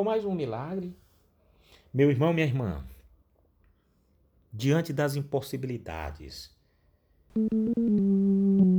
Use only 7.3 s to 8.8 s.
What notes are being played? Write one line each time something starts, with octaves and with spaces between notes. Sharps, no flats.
A3
A3
A#3
A#3
G#3
G3
F#3